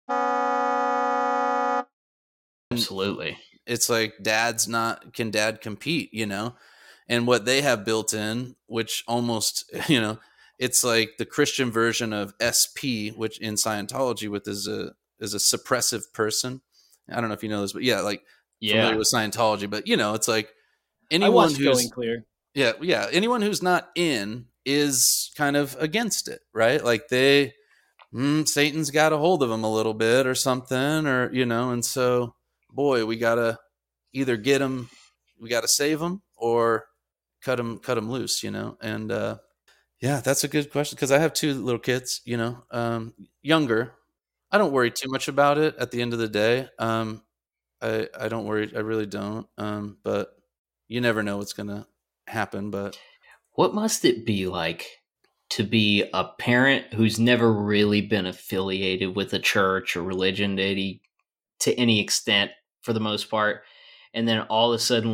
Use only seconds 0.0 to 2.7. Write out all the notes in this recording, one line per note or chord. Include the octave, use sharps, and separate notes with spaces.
B3 C#4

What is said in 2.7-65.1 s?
absolutely, it's like dad's not can dad compete you know and what they have built in which almost you know it's like the christian version of sp which in scientology with is a is a suppressive person i don't know if you know this but yeah like yeah familiar with scientology but you know it's like anyone who's going clear yeah yeah anyone who's not in is kind of against it right like they mm, satan's got a hold of them a little bit or something or you know and so boy, we gotta either get them, we gotta save them, or cut them, cut them loose, you know. And uh, yeah, that's a good question because I have two little kids, you know, um, younger. I don't worry too much about it. At the end of the day, um, I I don't worry. I really don't. Um, but you never know what's gonna happen. But what must it be like? to be a parent who's never really been affiliated with a church or religion to any, to any extent for the most part and then all of a sudden